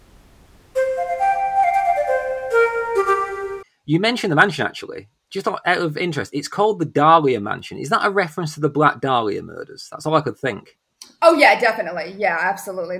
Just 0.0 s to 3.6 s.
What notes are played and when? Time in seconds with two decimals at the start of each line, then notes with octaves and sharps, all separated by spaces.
0.75 C5
0.97 F5
1.08 F5
1.19 G5
1.56 G5
1.64 F5
1.74 G5
1.86 F5
1.96 D5
2.08 C5
2.51 A#4
2.95 G4
3.07 G4